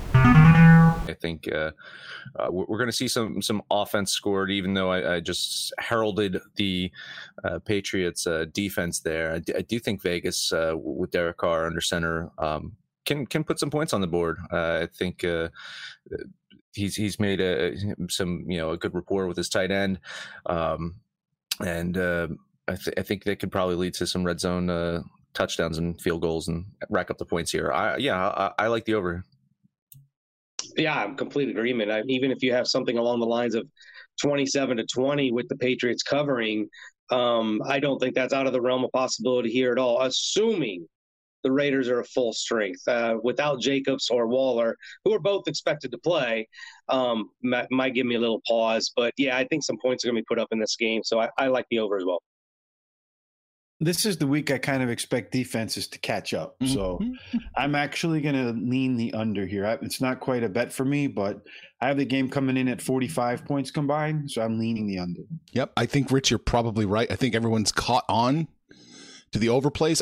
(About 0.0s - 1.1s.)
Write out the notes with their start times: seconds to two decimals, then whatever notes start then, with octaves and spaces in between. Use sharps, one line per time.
0.14 C3
0.25 B3
0.35 D#3
0.45 E3
0.55 E3